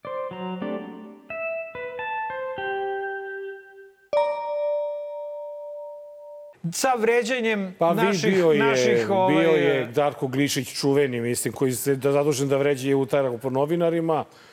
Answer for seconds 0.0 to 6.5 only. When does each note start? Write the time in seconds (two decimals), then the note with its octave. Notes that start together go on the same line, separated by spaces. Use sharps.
0.05 C5 D5
0.31 F#3 A#5
0.61 A3 C4 D4 G4 D5
1.30 E5
1.75 B4
1.99 A5
2.30 C5
2.58 G4
4.13 D5 A#5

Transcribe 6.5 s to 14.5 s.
sa vređanjem Pa naših, bio je, naših ovaj, bio je Darko Glišić čuveni, mislim, koji se da zadužen da vređe i utarako po novinarima.